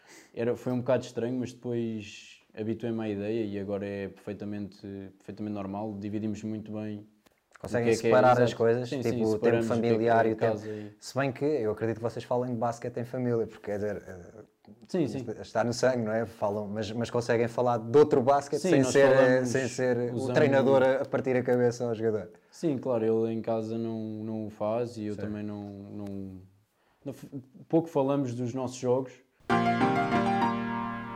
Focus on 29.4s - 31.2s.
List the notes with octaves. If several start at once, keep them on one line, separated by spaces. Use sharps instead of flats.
A#2 F3 G4
F5
C3 D#3 G3 G5
F5
A#2 G3 F5
G5
A#2 G3 A#5